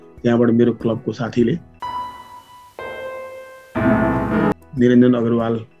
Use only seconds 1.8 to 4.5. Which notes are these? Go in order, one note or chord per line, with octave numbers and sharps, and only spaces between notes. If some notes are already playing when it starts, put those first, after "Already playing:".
B5
C5
B1 A2 C3 G#3
E3 G3 G#3 D4 A#4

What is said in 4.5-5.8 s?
निरञ्जन अग्रवाल